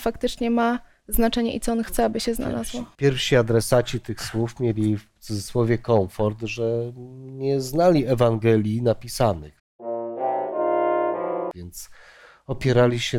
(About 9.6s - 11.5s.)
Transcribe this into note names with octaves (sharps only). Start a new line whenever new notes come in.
A#2
B1 C3
A#1 D#4 F4
B1 E3 F3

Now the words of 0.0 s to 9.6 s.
faktycznie ma znaczenie i co On chce, aby się znalazło. Pierwsi adresaci tych słów mieli w cudzysłowie komfort, że nie znali Ewangelii napisanych,